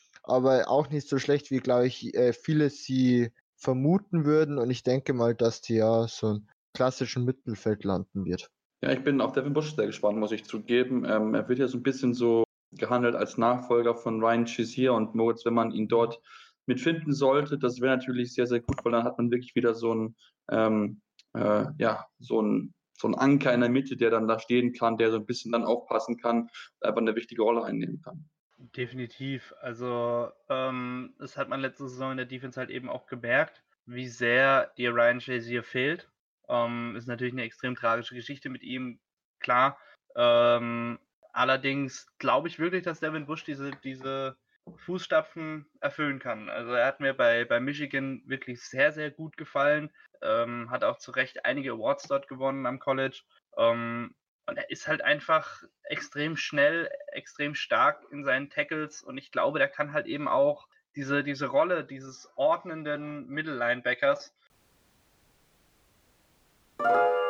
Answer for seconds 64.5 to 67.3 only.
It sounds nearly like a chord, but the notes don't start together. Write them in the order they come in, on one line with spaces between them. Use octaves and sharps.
D5 F5 B4 G#4